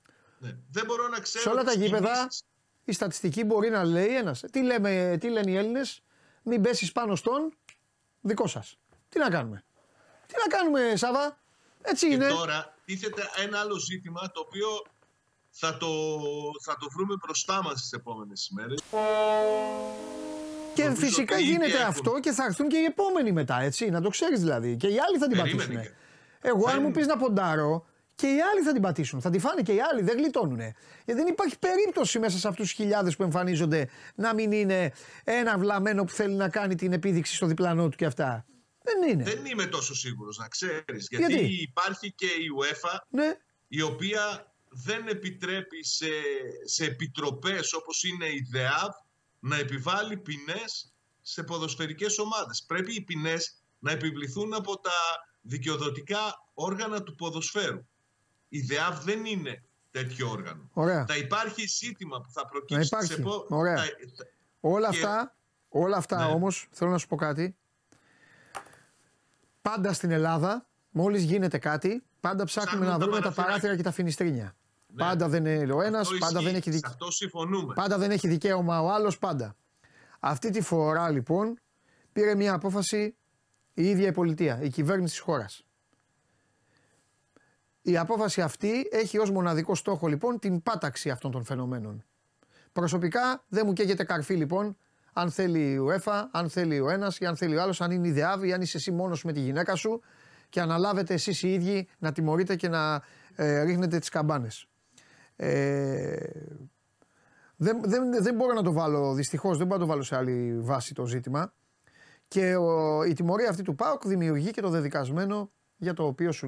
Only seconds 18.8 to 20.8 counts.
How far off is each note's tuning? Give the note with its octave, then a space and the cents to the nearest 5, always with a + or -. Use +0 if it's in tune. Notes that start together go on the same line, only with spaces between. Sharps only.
A3 -45
C4 -20
D#4 -15